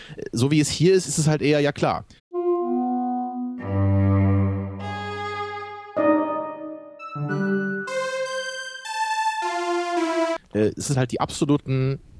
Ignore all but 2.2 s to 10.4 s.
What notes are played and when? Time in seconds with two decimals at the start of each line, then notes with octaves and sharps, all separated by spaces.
2.34 F4
2.60 B3
3.58 G2
4.80 G#4
5.97 D#4 D5 D#5
6.99 E6
7.15 D3
7.29 G3 F#6
7.87 C5
8.25 G6
8.85 A5
9.42 F4
9.97 E4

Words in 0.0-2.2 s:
So wie es hier ist, ist es halt eher, ja klar,